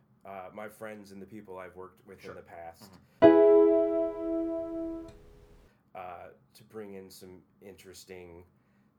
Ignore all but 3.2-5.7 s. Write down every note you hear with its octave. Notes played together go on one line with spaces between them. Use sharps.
E4 G#4 B4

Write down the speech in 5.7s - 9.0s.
uh, to bring in some interesting